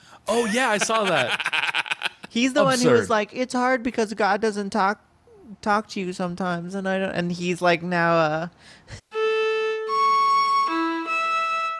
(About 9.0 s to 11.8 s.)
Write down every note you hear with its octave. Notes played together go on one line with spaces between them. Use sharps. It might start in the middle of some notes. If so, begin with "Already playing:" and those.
A4
C#6
E4
E5